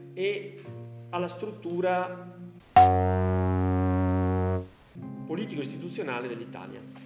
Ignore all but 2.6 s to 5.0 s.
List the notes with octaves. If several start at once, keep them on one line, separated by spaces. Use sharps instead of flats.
F#2 F#5